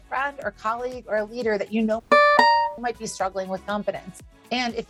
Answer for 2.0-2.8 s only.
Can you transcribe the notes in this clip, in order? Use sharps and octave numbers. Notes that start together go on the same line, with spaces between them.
D5
A#5